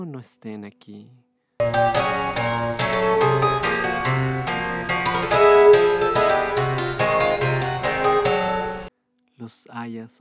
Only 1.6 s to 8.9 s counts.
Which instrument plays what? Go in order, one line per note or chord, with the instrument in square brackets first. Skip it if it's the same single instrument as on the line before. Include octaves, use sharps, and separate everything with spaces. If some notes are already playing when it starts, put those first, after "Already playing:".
Already playing: [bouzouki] A#2
G4
F#3 A3 C#4 G#4
A#2 A#4
F#3 A3 C#4
A4
C3 G#4
G#4
F3 A#3 G4
F#4
C3
F3 A#3
F3 F#4
B4
A#4
A4
G#3 B3 E4 G#4
F3 G#4
A4
G#3 B3 E4
G4
C3 F#4
F4
D#3 G#3 C4 F#4
F4
C3 F4
F#4
D#3 G#3 C4
G#4
F#3 A4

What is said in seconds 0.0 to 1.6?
no estén aquí,